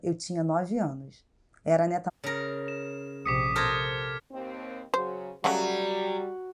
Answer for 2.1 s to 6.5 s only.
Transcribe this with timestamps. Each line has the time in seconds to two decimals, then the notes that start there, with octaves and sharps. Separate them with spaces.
2.24 C#3 A#4
2.68 E7
3.26 A#1 C3 D6 D#6 B6 C#7
3.56 C3 A4 A#4 C5 F6 G#6
4.32 D#2 C4
4.94 C#3 F#3 C5
5.44 C#3 F#3 G3 A3 F#4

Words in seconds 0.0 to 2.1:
eu tinha nove anos. Era a neta